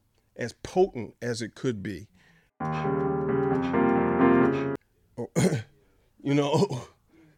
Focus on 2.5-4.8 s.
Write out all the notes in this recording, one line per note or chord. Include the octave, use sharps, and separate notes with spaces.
D#2
C#3 G3
D#2
C#3 G3
F2
C3 G3 A#3 F4
F2
C3 G3 A#3 F4
C#3